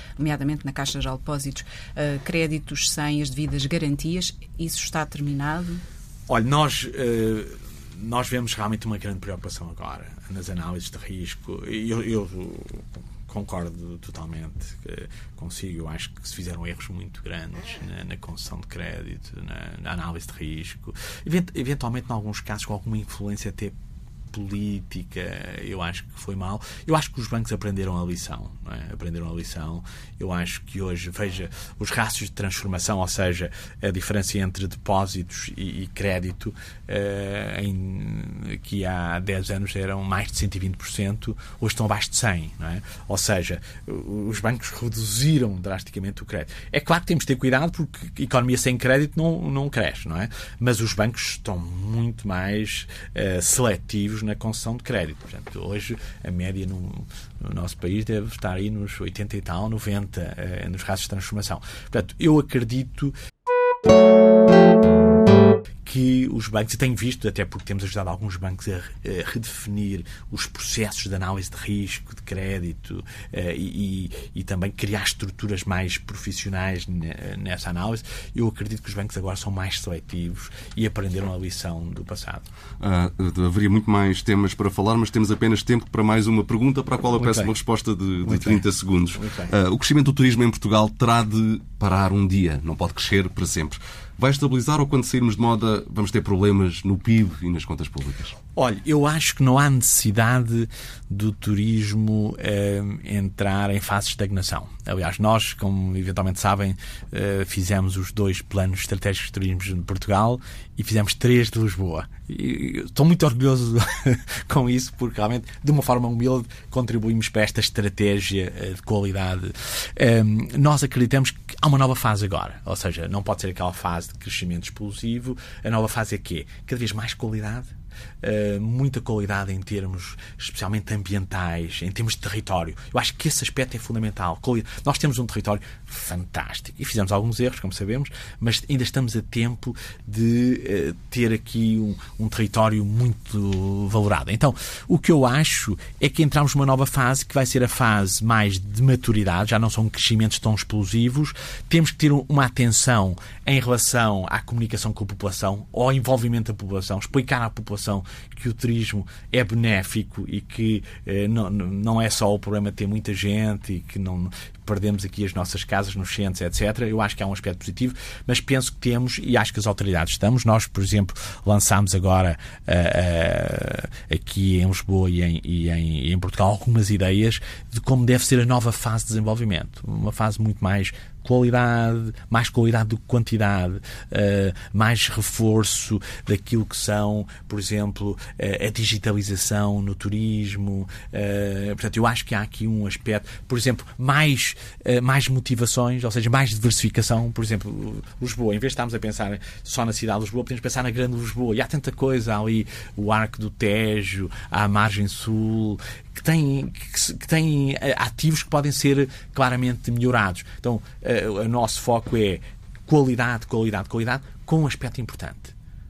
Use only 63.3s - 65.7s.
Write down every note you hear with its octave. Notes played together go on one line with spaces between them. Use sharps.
B4
F#3 A3 C#5
F3 G4
E2
G#2 G3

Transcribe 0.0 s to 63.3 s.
nomeadamente na Caixa de Depósitos, uh, créditos sem as devidas garantias. Isso está terminado? Olha, nós. Uh nós vemos realmente uma grande preocupação agora nas análises de risco. Eu, eu concordo totalmente consigo. Acho que se fizeram erros muito grandes na, na concessão de crédito, na, na, análise de risco, eventualmente, em alguns casos, com alguma influência até política, eu acho que foi mal. Eu acho que os bancos aprenderam a lição, é? aprenderam a lição. Eu acho que hoje, veja, os rácios de transformação, ou seja, a diferença entre depósitos e, e crédito, uh, em, que há 10 anos eram mais de 120%, hoje estão abaixo de 100, não é? Ou seja, os bancos reduziram drasticamente o crédito. É claro que temos de ter cuidado porque economia sem crédito não, não cresce, não é? Mas os bancos estão muito mais uh, seletivos na concessão de crédito. Portanto, hoje a média no, no, nosso país deve estar aí nos 80 e tal, 90, eh, nos rastros de transformação. Portanto, eu acredito